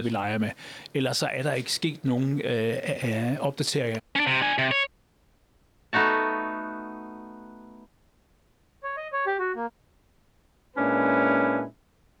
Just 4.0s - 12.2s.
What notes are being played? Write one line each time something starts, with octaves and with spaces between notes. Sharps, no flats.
C#4 D4
C3
D4 G#5
C3
C#5
A3 B3 D#4 F#4 A5
C#5
D#5
C#5
G4
F#4
A#3
A#2 G#3 C#4 D4 E4 B4